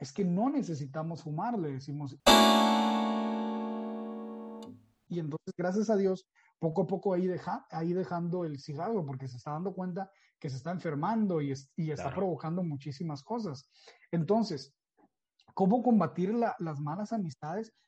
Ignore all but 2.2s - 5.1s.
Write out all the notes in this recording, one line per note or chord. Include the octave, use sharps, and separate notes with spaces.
A3 A#3 C#4 D4 E4 F#4